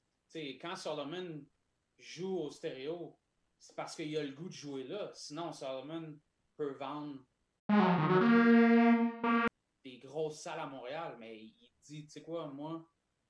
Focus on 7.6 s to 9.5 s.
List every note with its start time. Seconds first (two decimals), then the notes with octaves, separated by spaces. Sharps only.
7.69 G#3
7.80 F#3
7.87 F3
7.98 D#3
8.09 F#3
8.21 A#3
9.24 A#3